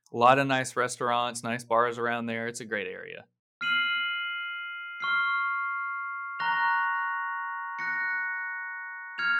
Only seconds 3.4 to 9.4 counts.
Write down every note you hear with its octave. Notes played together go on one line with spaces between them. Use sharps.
F6 C7 D#7 F#7
C#6 F6 C7
A#5 C#6 F#6 A#6 F7
F#6 A#6 C#7
F6 G#6 C#7 F7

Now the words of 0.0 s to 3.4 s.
A lot of nice restaurants, nice bars around there. It's a great area.